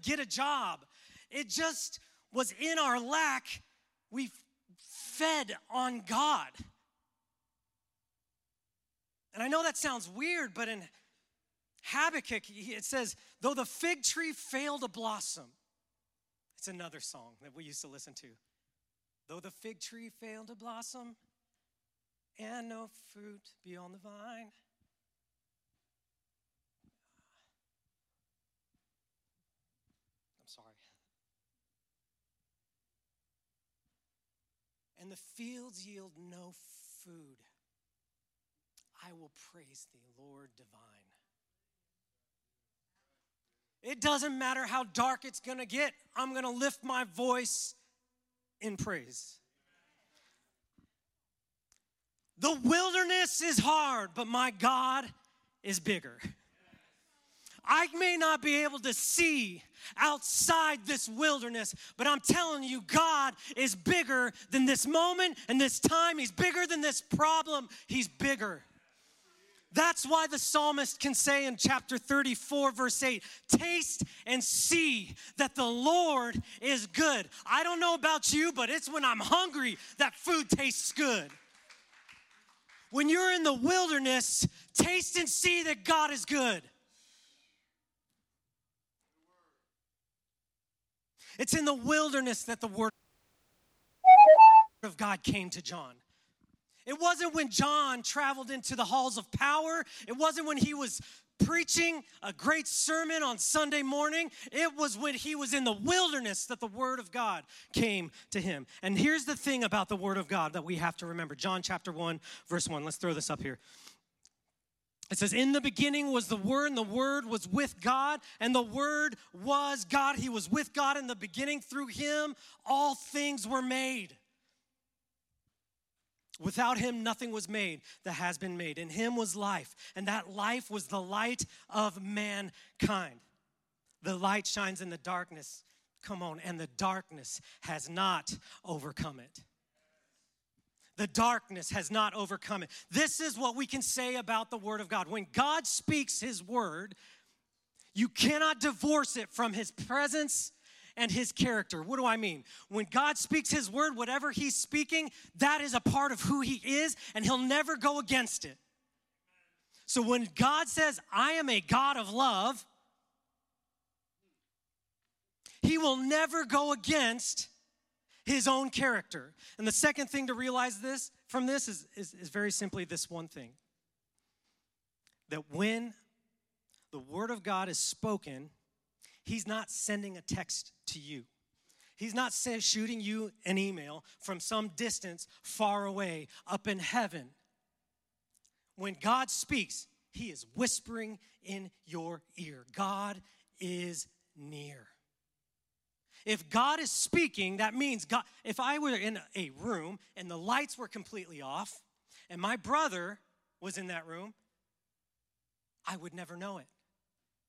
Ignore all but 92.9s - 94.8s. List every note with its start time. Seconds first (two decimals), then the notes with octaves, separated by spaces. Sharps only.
94.07 F#5
94.17 G#5
94.27 D#5
94.37 A5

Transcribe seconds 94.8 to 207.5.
of God came to John. It wasn't when John traveled into the halls of power. It wasn't when he was preaching a great sermon on Sunday morning. It was when he was in the wilderness that the Word of God came to him. And here's the thing about the Word of God that we have to remember John chapter 1, verse 1. Let's throw this up here. It says, In the beginning was the Word, and the Word was with God, and the Word was God. He was with God in the beginning. Through Him, all things were made. Without Him, nothing was made that has been made. In Him was life, and that life was the light of mankind. The light shines in the darkness. Come on, and the darkness has not overcome it. The darkness has not overcome it. This is what we can say about the Word of God. When God speaks His Word, you cannot divorce it from His presence and His character. What do I mean? When God speaks His Word, whatever He's speaking, that is a part of who He is, and He'll never go against it. So when God says, I am a God of love, He will never go against his own character. And the second thing to realize this from this is, is, is very simply this one thing that when the word of God is spoken, he's not sending a text to you. He's not shooting you an email from some distance far away up in heaven. When God speaks, he is whispering in your ear. God is near. If God is speaking, that means God, if I were in a room and the lights were completely off and my brother was in that room, I would never know it